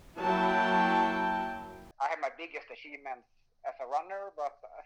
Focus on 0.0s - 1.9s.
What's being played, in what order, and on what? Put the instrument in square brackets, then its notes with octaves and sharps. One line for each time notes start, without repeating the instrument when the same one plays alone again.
[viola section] F#3 A#3 E4 G5 A5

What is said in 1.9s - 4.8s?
I had my biggest achievement as a runner, but